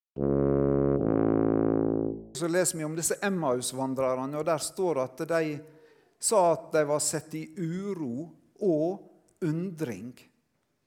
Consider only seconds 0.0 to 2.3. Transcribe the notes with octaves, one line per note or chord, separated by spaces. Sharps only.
C#2
A1